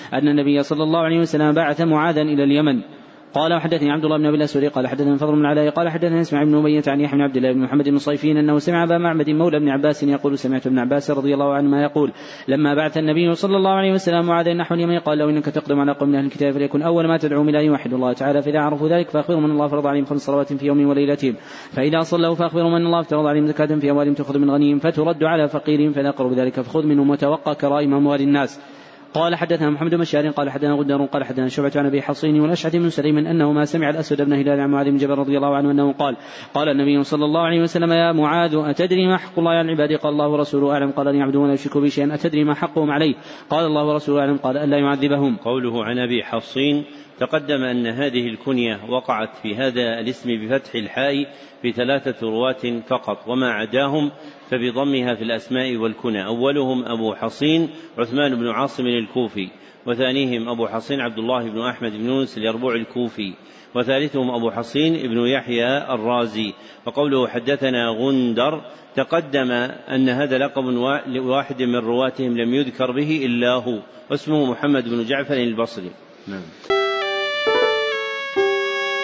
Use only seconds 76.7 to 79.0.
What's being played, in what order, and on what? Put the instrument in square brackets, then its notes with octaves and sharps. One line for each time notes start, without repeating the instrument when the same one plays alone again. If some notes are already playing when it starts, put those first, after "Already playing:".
Already playing: [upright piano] G4 [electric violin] E5
[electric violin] D5
[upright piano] A4
B4
A4
[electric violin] C#5
[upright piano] G4 [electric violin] C#5